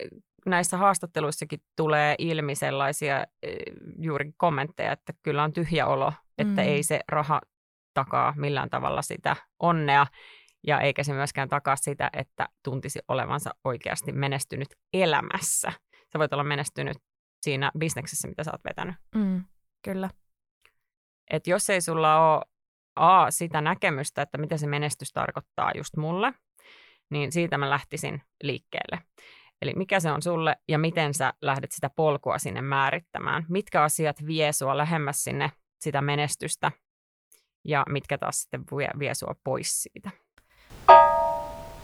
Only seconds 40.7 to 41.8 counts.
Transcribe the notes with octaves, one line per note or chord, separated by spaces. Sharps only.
D5 E5 F5 G#5 A#5 D#6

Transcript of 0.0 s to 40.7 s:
näissä haastatteluissakin tulee ilmi sellaisia eh, juuri kommentteja, että kyllä on tyhjä olo, että mm. ei se raha takaa millään tavalla sitä onnea ja eikä se myöskään takaa sitä, että tuntisi olevansa oikeasti menestynyt elämässä. Sä voit olla menestynyt siinä bisneksessä, mitä sä oot vetänyt. Mm, kyllä. Et jos ei sulla ole A, sitä näkemystä, että mitä se menestys tarkoittaa just mulle, niin siitä mä lähtisin liikkeelle. Eli mikä se on sulle ja miten sä lähdet sitä polkua sinne määrittämään. Mitkä asiat vie sua lähemmäs sinne sitä menestystä ja mitkä taas sitten vie, vie sua pois siitä.